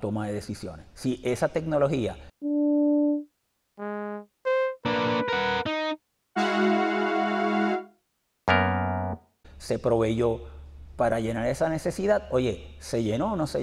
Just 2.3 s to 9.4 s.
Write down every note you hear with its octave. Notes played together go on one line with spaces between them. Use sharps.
D4
G#3
C5
A#3 D4 B4
A#4 F#5
D#4
G#3 E4 F#4 F5 F#5
F#2 A#3 B3 A#4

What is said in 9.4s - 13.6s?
se proveyó para llenar esa necesidad, oye, ¿se llenó o no se